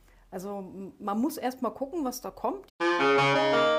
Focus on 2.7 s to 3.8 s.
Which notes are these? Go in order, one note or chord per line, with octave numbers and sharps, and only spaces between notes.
F3
C#3 C#4
C#3
C#3 D#4
A#3